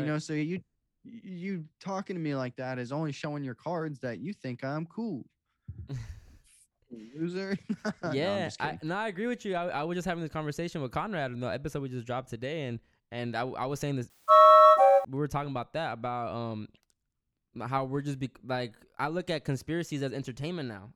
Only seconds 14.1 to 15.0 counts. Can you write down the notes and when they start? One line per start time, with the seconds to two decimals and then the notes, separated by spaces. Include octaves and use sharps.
14.28 D#5 C#6 E6
14.79 C#5 G5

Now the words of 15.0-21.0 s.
We were talking about that about um how we're just be like I look at conspiracies as entertainment now.